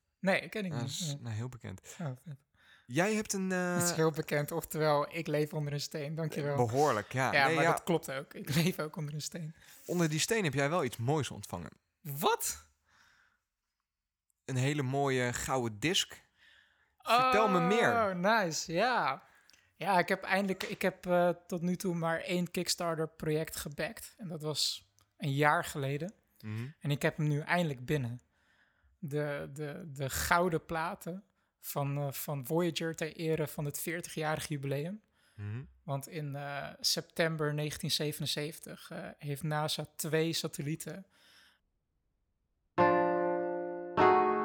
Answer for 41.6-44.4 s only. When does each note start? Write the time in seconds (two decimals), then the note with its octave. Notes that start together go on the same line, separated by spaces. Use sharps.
42.78 F3 D4
43.97 A3 D#4 F#4 G#4